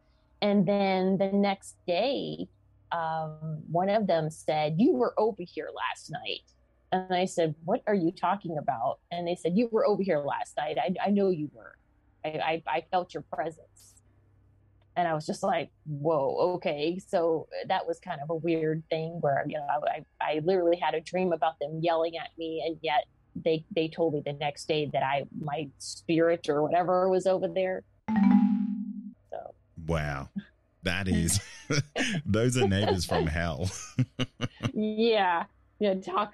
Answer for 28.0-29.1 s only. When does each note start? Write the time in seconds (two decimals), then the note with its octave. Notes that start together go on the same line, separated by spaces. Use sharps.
28.08 A3
28.16 G3
28.23 B3
28.31 G#3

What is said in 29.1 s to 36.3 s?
So, wow. That is, those are neighbors from hell. yeah know, talk.